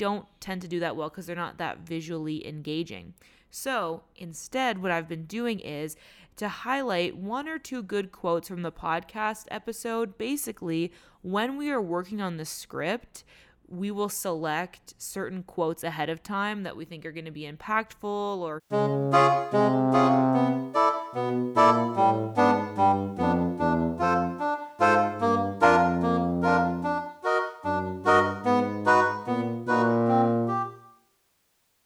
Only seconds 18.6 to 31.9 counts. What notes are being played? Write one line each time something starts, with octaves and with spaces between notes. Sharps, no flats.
C#3 G#3
C#4 F4 G#4
C3 G#3
C#4 F4 G#4
B3
E4 A4 D5
B2 B3
A#2 E4 A4 D5
A2 G3
G#2 B3 D4
G2 G3
F2 B3 D4
E2 D4
F2 F4 A4 C5
D4
G#2 F4 A4 C5
G2 A#3
F2 D4 F4 A#4
A#3
D4 F4 A#4
D4
F#4 A#4 D#5
F#2 D4
G2 F#4 A#4 D#5
G#2 B3
D#4 F#4 B4
A#2 B3
A#2 D#4 F#4 B4
C4
G4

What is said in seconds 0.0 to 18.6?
don't tend to do that well cuz they're not that visually engaging. So, instead what I've been doing is to highlight one or two good quotes from the podcast episode. Basically, when we are working on the script, we will select certain quotes ahead of time that we think are going to be impactful or